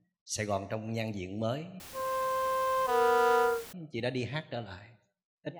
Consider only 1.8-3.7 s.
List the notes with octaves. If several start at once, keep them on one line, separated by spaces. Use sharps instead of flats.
C5
B3 A#4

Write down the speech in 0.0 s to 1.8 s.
Sài Gòn trong nhan diện mới.